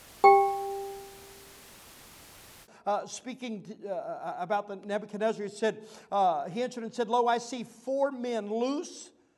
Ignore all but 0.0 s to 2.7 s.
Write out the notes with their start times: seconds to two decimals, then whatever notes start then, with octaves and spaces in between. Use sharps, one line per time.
0.24 G4 G5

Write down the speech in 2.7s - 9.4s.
uh, speaking to, uh, about the Nebuchadnezzar, he said, uh, he answered and said, Lo, I see four men loose